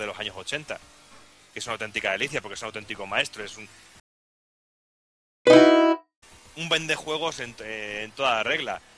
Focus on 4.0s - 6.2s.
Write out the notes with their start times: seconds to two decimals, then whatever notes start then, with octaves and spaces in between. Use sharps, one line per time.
5.47 B4
5.50 D#4
5.53 E4
5.56 F#4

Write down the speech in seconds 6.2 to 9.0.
un vende juegos en, eh, en toda regla,